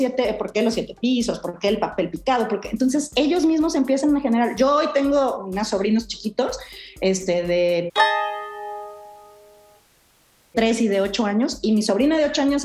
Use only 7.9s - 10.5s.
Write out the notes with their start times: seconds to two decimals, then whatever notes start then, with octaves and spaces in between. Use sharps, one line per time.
7.96 G#4 D#5 A5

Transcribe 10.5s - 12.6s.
tres y de ocho años, y mi sobrina de ocho años